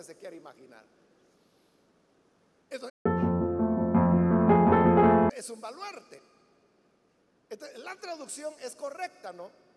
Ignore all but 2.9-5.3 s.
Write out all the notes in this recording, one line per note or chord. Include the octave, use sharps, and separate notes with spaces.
F2 A4
F2
F3
A3
F2
F2
F3
A3
F2 G#4
F2
A4
F3
G#4
A3